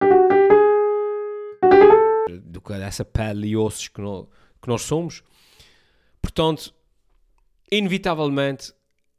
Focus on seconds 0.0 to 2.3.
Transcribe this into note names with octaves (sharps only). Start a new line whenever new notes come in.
G4
F#4
G4
G#4
F#4
G4
G#4
A4